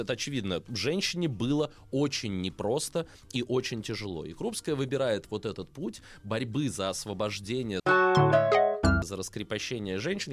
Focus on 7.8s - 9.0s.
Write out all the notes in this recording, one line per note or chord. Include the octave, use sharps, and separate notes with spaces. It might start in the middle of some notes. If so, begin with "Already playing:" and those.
F#3 F#4 A5
A2 D3 C6
G#3 C#5 E5
G#4 D#5 F#5
C2 F2 E3 F6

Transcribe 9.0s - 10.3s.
за раскрепощение женщин.